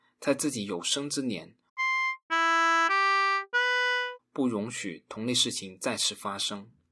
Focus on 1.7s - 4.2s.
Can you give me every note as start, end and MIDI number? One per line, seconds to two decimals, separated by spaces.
1.78 2.11 84
2.31 2.86 64
2.89 3.38 67
3.54 4.13 71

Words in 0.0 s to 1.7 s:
在自己有生之年，